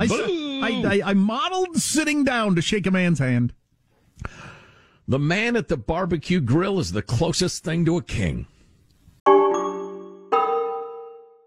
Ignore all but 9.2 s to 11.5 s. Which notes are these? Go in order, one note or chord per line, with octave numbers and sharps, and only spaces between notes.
D4 G4 D5 G#5 A5 C#6
F4 D6
A4 A#4 G5 B5 D#6 E6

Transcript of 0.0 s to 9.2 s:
I, I, I modeled sitting down to shake a man's hand. The man at the barbecue grill is the closest thing to a king.